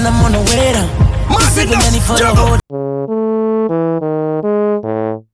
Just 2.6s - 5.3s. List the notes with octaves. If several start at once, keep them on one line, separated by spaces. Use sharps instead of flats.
C#3
A3
E3
D#3
G#3
A2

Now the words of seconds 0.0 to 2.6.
and I'm on the way down Sipping money for the whole